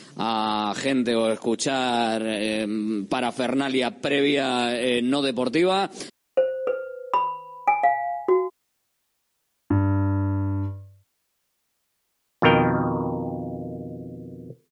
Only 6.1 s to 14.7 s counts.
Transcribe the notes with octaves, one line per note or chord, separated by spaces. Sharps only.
C5
B4
B5
G#5
F5
F#4
G2
F2 B2 D#3 A#4 G5